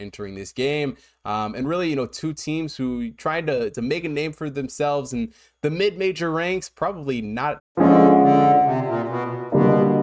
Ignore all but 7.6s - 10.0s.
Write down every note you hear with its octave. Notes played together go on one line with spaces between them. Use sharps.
D3 F3 G#3 C#4
D3
C3
A#2
B2
B2 D3 G3 A#3 D4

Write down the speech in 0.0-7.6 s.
entering this game. Um, and really, you know, two teams who tried to, to make a name for themselves and the mid-major ranks, probably not